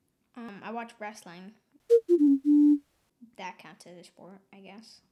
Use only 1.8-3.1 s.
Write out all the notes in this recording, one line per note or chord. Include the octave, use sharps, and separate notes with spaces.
A#4
F4
D4
C#4
D4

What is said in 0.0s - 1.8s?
Um, I watch wrestling.